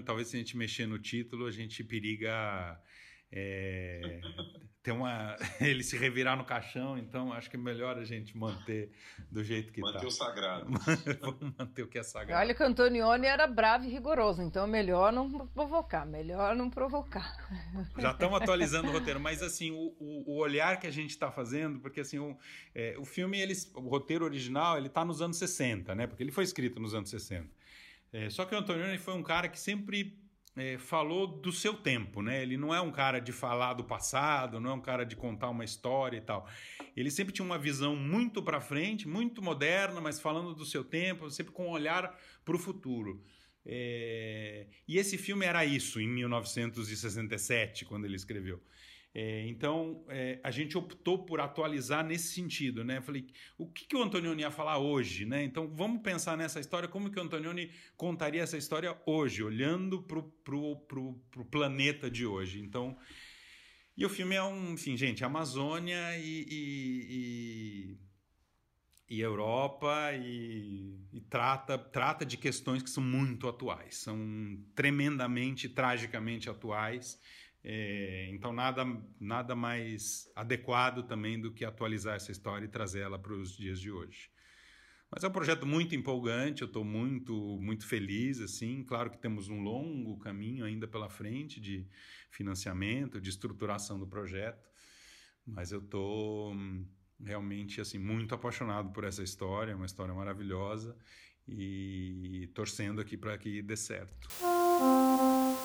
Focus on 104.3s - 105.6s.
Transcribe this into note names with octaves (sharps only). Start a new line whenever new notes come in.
F4
C4
C4